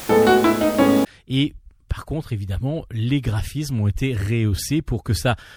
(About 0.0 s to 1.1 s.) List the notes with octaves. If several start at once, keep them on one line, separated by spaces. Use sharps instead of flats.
A2 G#3 B3 A4
F#4
E4
D#4
A2 G#3 B3 C#4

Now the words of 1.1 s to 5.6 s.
Et par contre, évidemment, les graphismes ont été rehaussés pour que ça